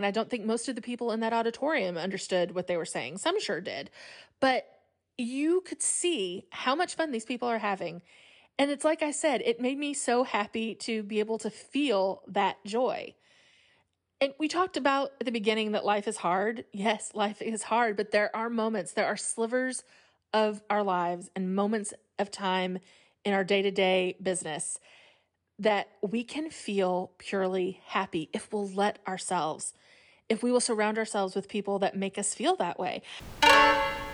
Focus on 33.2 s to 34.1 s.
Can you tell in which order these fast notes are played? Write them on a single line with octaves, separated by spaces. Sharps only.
D4 A#4 C#5 A3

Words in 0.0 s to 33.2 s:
And I don't think most of the people in that auditorium understood what they were saying. Some sure did. But you could see how much fun these people are having. And it's like I said, it made me so happy to be able to feel that joy. And we talked about at the beginning that life is hard. Yes, life is hard, but there are moments, there are slivers of our lives and moments of time in our day to day business that we can feel purely happy if we'll let ourselves if we will surround ourselves with people that make us feel that way.